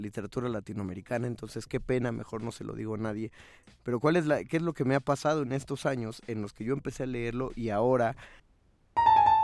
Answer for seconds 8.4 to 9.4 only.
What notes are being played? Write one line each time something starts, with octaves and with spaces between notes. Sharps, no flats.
A#5
A5
G#5
A5